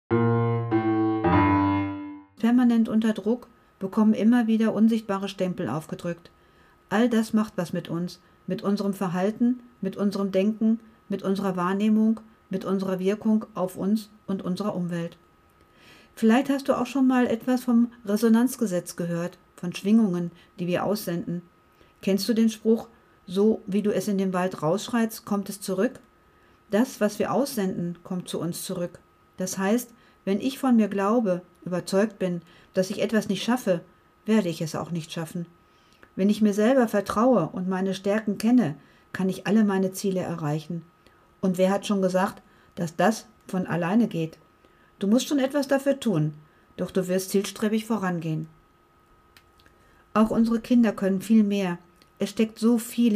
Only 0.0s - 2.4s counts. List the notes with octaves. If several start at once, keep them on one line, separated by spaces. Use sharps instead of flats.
A#2
A2
F2
G2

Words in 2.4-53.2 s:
permanent unter Druck, bekommen immer wieder unsichtbare Stempel aufgedrückt. All das macht was mit uns, mit unserem Verhalten, mit unserem Denken, mit unserer Wahrnehmung, mit unserer Wirkung auf uns und unserer Umwelt. Vielleicht hast du auch schon mal etwas vom Resonanzgesetz gehört, von Schwingungen, die wir aussenden. Kennst du den Spruch, so wie du es in den Wald rausschreitst, kommt es zurück? Das, was wir aussenden, kommt zu uns zurück. Das heißt, wenn ich von mir glaube, überzeugt bin, dass ich etwas nicht schaffe, werde ich es auch nicht schaffen. Wenn ich mir selber vertraue und meine Stärken kenne, kann ich alle meine Ziele erreichen. Und wer hat schon gesagt, dass das von alleine geht? Du musst schon etwas dafür tun, doch du wirst zielstrebig vorangehen. Auch unsere Kinder können viel mehr. Es steckt so viel